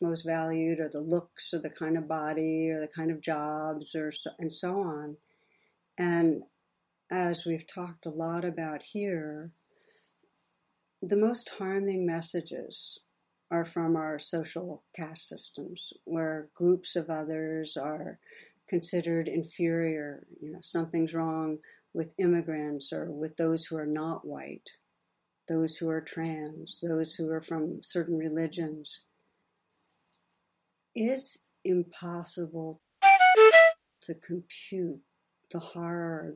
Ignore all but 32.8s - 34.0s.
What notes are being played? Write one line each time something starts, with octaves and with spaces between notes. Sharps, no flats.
G5
F#5
A4
E5